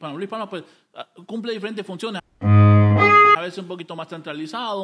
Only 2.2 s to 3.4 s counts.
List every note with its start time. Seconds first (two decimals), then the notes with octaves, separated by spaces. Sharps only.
2.43 G#2
2.99 G#4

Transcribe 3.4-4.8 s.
a veces un poquito más centralizado,